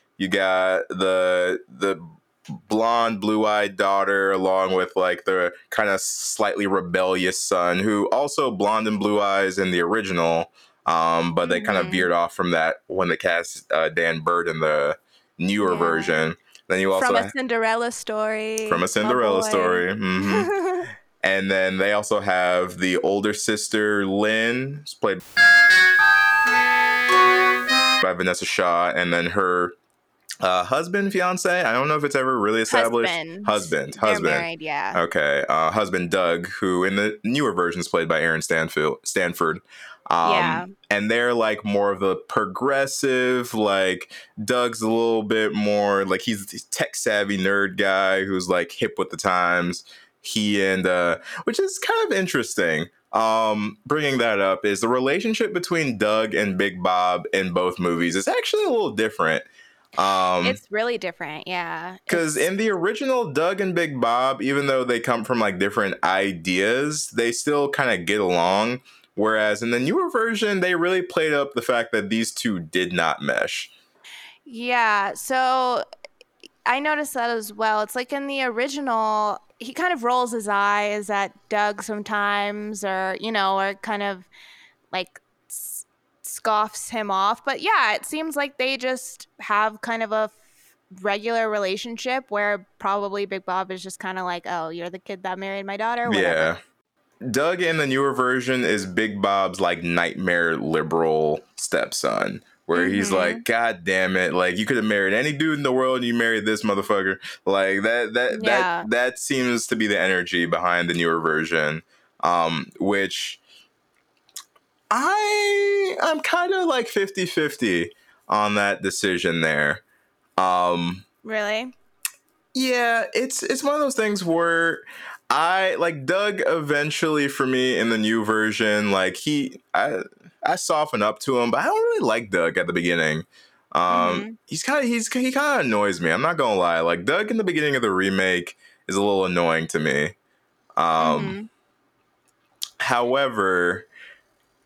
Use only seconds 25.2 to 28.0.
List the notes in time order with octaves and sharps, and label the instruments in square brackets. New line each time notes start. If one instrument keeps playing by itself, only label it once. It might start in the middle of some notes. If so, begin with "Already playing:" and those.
[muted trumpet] F5 [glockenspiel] G#6
[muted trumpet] F#4
[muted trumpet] G5 [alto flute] A5 [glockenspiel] D#6
[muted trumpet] B3 [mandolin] A4
[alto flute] F#4 [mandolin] C#5 C#6
[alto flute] C4 [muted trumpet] D#5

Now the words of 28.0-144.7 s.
by Vinessa Shaw, and then her uh, husband, fiance. I don't know if it's ever really established. Husband, husband, husband. Married, yeah. Okay, uh, husband Doug, who in the newer version is played by Aaron Stanfield, Stanford. Um, yeah. And they're like more of the progressive, like Doug's a little bit more like he's a tech savvy nerd guy who's like hip with the times. He and, uh, which is kind of interesting um, bringing that up is the relationship between Doug and Big Bob in both movies is actually a little different. Um, it's really different, yeah. Because in the original Doug and Big Bob, even though they come from like different ideas, they still kind of get along. Whereas in the newer version, they really played up the fact that these two did not mesh. Yeah, so I noticed that as well. It's like in the original, he kind of rolls his eyes at Doug sometimes, or you know, or kind of like scoffs him off. But yeah, it seems like they just have kind of a regular relationship where probably Big Bob is just kind of like, "Oh, you're the kid that married my daughter." Whatever. Yeah. Doug in the newer version is Big Bob's like nightmare liberal stepson where mm-hmm. he's like, God damn it! Like you could have married any dude in the world, and you married this motherfucker. Like that that yeah. that that seems to be the energy behind the newer version, um, which I I'm kind of like 50-50 on that decision there. Um, really? Yeah, it's it's one of those things where I like Doug eventually for me in the new version, like he I I soften up to him, but I don't really like Doug at the beginning. Um, mm-hmm. he's kind of he's he kind of annoys me. I'm not gonna lie. Like Doug in the beginning of the remake is a little annoying to me. Um, mm-hmm. However,